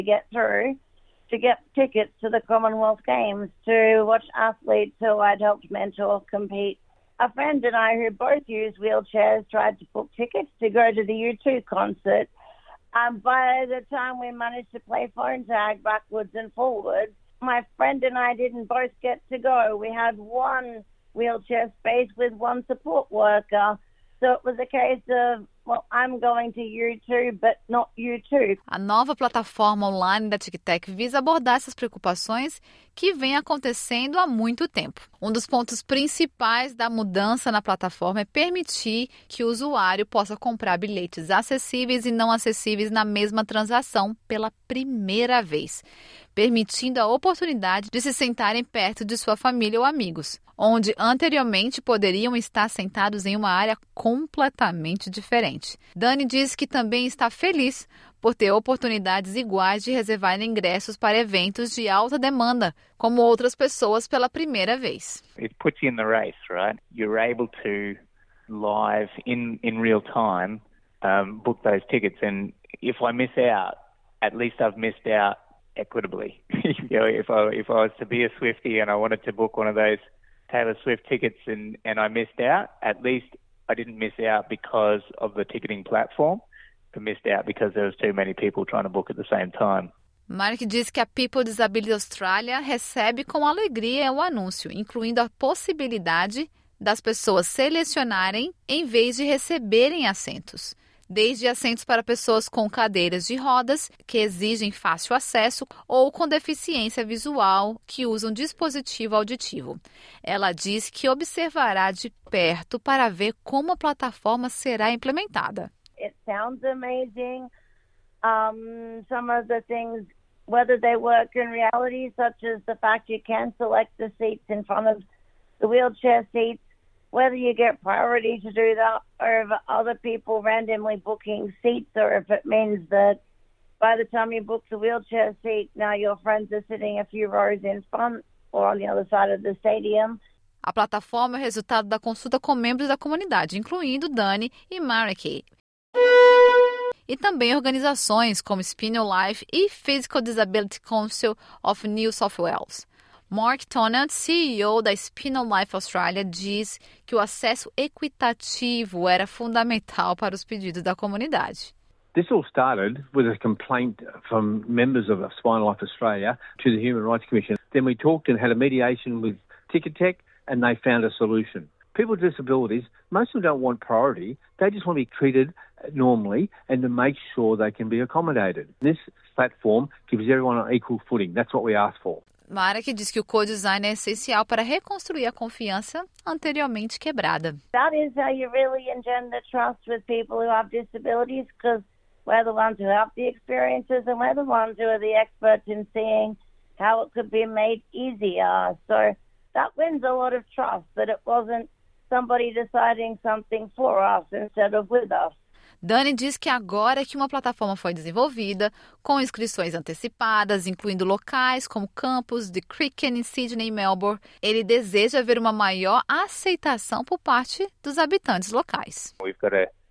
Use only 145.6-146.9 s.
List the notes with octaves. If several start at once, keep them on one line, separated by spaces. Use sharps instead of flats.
B4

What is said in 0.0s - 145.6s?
get through. to get tickets to the Commonwealth Games to watch athletes who I'd helped mentor compete a friend and I, who both use wheelchairs, tried to book tickets to go to the U2 concert. Um, by the time we managed to play phone tag backwards and forwards, my friend and I didn't both get to go. We had one wheelchair space with one support worker. So it was a case of Well, I'm going to YouTube, but not YouTube. A nova plataforma online da TicTec visa abordar essas preocupações que vêm acontecendo há muito tempo. Um dos pontos principais da mudança na plataforma é permitir que o usuário possa comprar bilhetes acessíveis e não acessíveis na mesma transação pela primeira vez, permitindo a oportunidade de se sentarem perto de sua família ou amigos onde anteriormente poderiam estar sentados em uma área completamente diferente. Dani diz que também está feliz por ter oportunidades iguais de reservar ingressos para eventos de alta demanda, como outras pessoas pela primeira vez. It puts you in the race, right? You're able to live in in real time um, book those tickets, and if I miss out, at least I've missed out equitably. you know, if I if I was to be a Swifty and I wanted to book one of those Taylor Swift tickets and, and I missed out, at least I didn't miss out because of the ticketing platform. Missed out because there was too many people trying to book at the same time. Mark diz que a People Disability Australia recebe com alegria o anúncio, incluindo a possibilidade das pessoas selecionarem em vez de receberem assentos desde assentos para pessoas com cadeiras de rodas, que exigem fácil acesso, ou com deficiência visual, que usam dispositivo auditivo. Ela diz que observará de perto para ver como a plataforma será implementada. It sounds amazing. Um, some of the things, whether they work in reality, such as the fact you can select the seats in front of the wheelchair seats, whether you get priority to do that over other people randomly booking seats or if it means that by the time you book the wheelchair seat, now your friends are sitting a few rows in front or on the other side of the stadium. A plataforma é o resultado da consulta com membros da comunidade, incluindo Dani e Mariki,